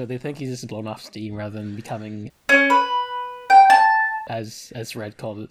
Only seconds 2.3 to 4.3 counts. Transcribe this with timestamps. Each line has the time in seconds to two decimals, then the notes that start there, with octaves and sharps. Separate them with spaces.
2.49 C#4
2.70 B4
3.50 G5
3.70 A5